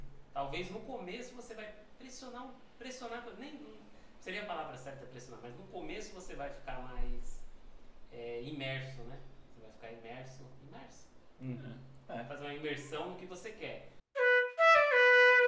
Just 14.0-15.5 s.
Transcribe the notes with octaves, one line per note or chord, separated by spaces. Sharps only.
C#5
B4
E5
D5
B4